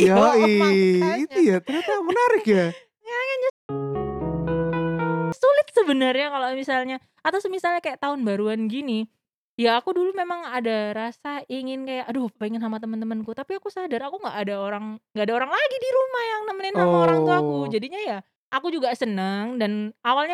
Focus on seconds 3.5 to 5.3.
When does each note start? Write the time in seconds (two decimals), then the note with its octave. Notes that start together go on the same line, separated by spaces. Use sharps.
3.69 C#3 G#4
3.95 C#2 F#4
4.21 E3 D#4
4.47 E3 B4
4.73 E3 B4
4.99 E3 A#4